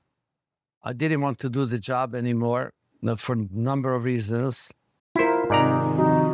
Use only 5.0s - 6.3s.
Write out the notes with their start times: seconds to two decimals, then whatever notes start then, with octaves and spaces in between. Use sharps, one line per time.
5.16 E4 F4 A#4 C5
5.50 G#2 C3 D#3 D#4 D5 A#5
5.99 F3 D#4 F#4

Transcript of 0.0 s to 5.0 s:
I didn't want to do the job anymore for a number of reasons.